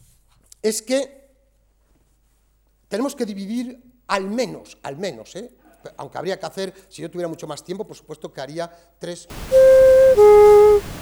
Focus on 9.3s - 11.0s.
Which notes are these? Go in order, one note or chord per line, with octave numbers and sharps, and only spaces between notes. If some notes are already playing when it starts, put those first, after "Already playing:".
C5
G#4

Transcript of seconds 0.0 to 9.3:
es que tenemos que dividir al menos, al menos, ¿eh? Aunque habría que hacer, si yo tuviera mucho más tiempo, por supuesto que haría tres